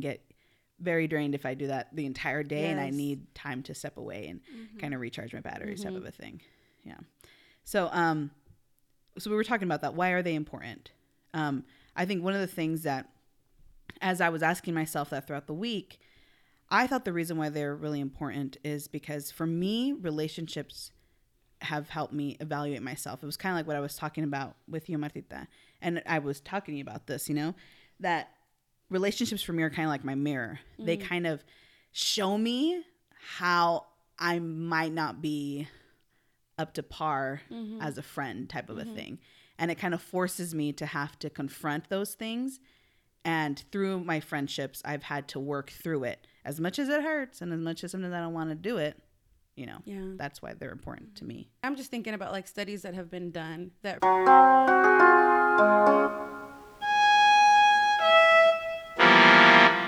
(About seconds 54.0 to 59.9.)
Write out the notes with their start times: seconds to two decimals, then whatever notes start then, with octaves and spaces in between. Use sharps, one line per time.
54.02 F#3
54.26 C4
54.67 F#4
54.84 G#4
54.99 F4
55.58 G#3
55.86 C#4
56.86 G#5
58.02 E5
58.99 E3 F3 G3 A#3 B3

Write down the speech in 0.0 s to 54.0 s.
get very drained if I do that the entire day, and I need time to step away and kind of recharge my batteries, type of a thing. Yeah. So, um, so we were talking about that. Why are they important? Um, I think one of the things that, as I was asking myself that throughout the week, I thought the reason why they're really important is because for me, relationships have helped me evaluate myself. It was kind of like what I was talking about with you, Martita. And I was talking about this, you know, that relationships for me are kind of like my mirror. They mm. kind of show me how I might not be up to par mm-hmm. as a friend type of a mm-hmm. thing. And it kind of forces me to have to confront those things. And through my friendships, I've had to work through it as much as it hurts and as much as sometimes I don't want to do it. You know, Yeah. that's why they're important to me. I'm just thinking about like studies that have been done that